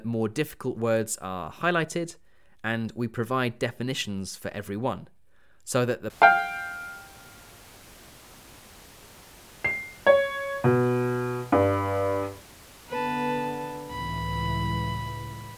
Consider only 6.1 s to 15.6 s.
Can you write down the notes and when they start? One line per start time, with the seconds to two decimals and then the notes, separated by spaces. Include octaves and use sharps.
6.22 F5 G5
9.64 C7
10.07 C#5
10.64 B2
11.52 G2
12.89 D3 B3 B4 A5
13.90 C#2 A2 E3 B5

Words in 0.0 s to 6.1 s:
more difficult words are highlighted and we provide definitions for every one so that the